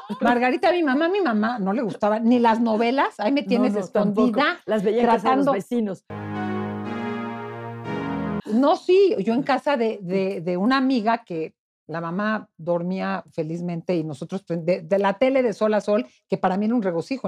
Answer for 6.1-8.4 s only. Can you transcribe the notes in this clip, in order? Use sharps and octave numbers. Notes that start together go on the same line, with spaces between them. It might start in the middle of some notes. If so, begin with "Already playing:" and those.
Already playing: G#2 D#3 G#3
F#4
A#2 A#3 G#4
E2 C#3 G#3 A#4